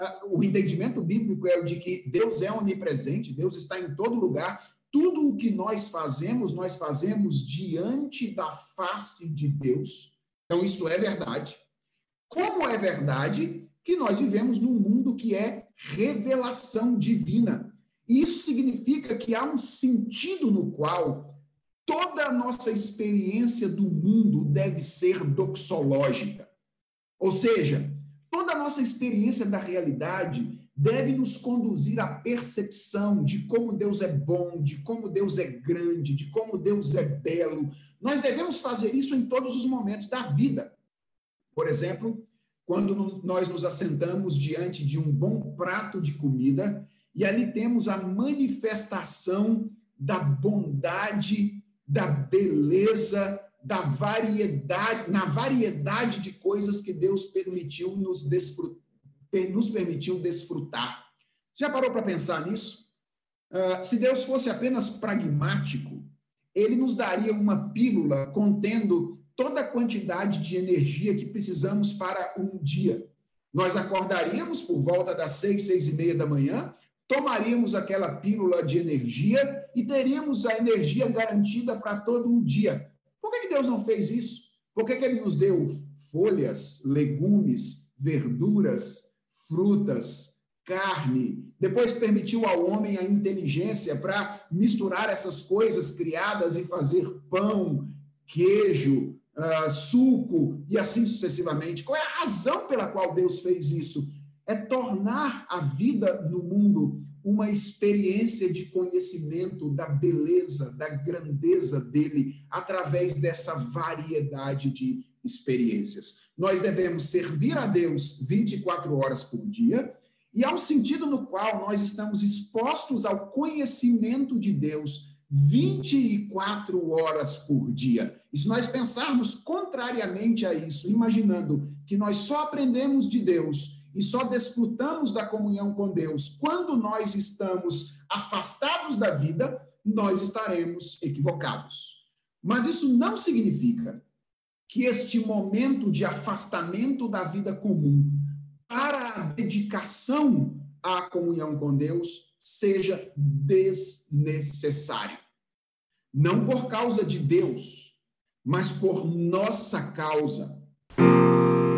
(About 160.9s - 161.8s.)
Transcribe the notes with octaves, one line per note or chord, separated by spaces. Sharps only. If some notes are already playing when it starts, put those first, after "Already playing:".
C3 F3 A#3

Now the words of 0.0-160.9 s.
O entendimento bíblico é o de que Deus é onipresente, Deus está em todo lugar. Tudo o que nós fazemos, nós fazemos diante da face de Deus. Então, isto é verdade. Como é verdade que nós vivemos num mundo que é revelação divina. E isso significa que há um sentido no qual toda a nossa experiência do mundo deve ser doxológica. Ou seja, toda a nossa experiência da realidade deve nos conduzir à percepção de como Deus é bom, de como Deus é grande, de como Deus é belo. Nós devemos fazer isso em todos os momentos da vida. Por exemplo, quando nós nos assentamos diante de um bom prato de comida e ali temos a manifestação da bondade, da beleza, da variedade, na variedade de coisas que Deus permitiu nos desfrutar nos permitiu desfrutar. Já parou para pensar nisso? Uh, se Deus fosse apenas pragmático, ele nos daria uma pílula contendo toda a quantidade de energia que precisamos para um dia. Nós acordaríamos por volta das seis, seis e meia da manhã, tomaríamos aquela pílula de energia e teríamos a energia garantida para todo um dia. Por que, que Deus não fez isso? Por que, que ele nos deu folhas, legumes, verduras, frutas, carne. Depois permitiu ao homem a inteligência para misturar essas coisas criadas e fazer pão, queijo, uh, suco e assim sucessivamente. Qual é a razão pela qual Deus fez isso? É tornar a vida no mundo uma experiência de conhecimento da beleza, da grandeza dele, através dessa variedade de experiências. Nós devemos servir a Deus 24 horas por dia, e ao sentido no qual nós estamos expostos ao conhecimento de Deus 24 horas por dia. E se nós pensarmos contrariamente a isso, imaginando que nós só aprendemos de Deus e só desfrutamos da comunhão com Deus quando nós estamos afastados da vida, nós estaremos equivocados. Mas isso não significa que este momento de afastamento da vida comum para a dedicação à comunhão com Deus seja desnecessário. Não por causa de Deus, mas por nossa causa.